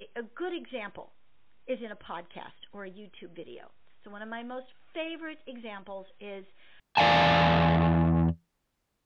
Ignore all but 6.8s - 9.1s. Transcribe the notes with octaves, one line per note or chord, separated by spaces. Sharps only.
E2 D5 F5 G#5 A5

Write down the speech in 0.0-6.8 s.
a good example is in a podcast or a YouTube video. So, one of my most favorite examples is